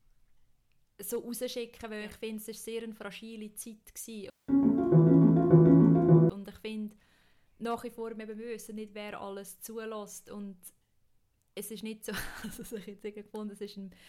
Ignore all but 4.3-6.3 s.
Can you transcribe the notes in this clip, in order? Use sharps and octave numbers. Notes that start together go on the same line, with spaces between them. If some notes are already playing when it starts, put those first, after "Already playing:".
C#4
A3
F4
E3
C#4
A3
F4
E3
C#4
A3
F4
E3